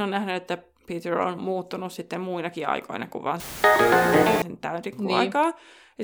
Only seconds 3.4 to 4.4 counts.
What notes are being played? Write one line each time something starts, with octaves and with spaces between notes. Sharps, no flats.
G#4 D#5 F#5 A#5
A#2 G#4
A#1 F2 C5 F#5 A5
A#1 D3 D#3
A3